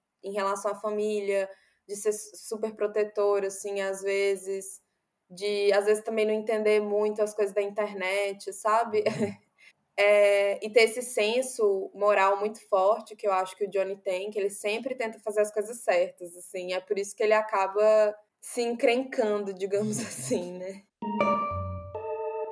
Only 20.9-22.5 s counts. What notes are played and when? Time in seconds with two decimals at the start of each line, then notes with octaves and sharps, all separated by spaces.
21.02 G#3 A3 A#5
21.21 D5
21.51 F#2
21.95 A4 D#5 A5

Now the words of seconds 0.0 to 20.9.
em relação à família, de ser super protetor, assim, às vezes, de, às vezes, também não entender muito as coisas da internet, sabe? É, e ter esse senso moral muito forte que eu acho que o Johnny tem, que ele sempre tenta fazer as coisas certas, assim, é por isso que ele acaba se encrencando, digamos assim, né?